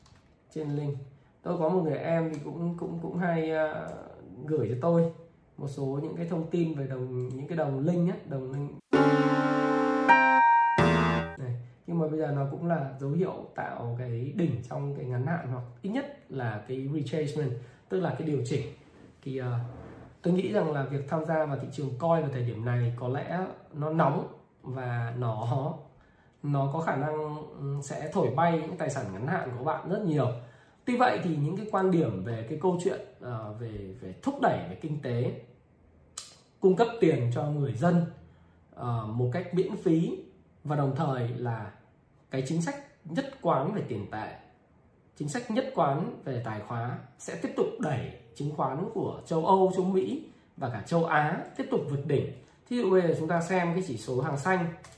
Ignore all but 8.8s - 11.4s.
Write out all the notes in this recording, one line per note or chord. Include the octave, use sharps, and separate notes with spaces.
D3 C4 C#4
G5 A#5
E2 A3 A#3 F4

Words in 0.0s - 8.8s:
trên linh tôi có một người em thì cũng cũng cũng hay uh, gửi cho tôi một số những cái thông tin về đồng những cái đồng linh ấy đồng linh